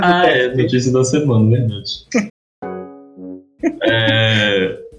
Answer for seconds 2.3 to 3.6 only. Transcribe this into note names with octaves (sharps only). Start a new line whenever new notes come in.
F#2 C#4 G#4 B4 F#5
F#2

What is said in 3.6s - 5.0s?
É,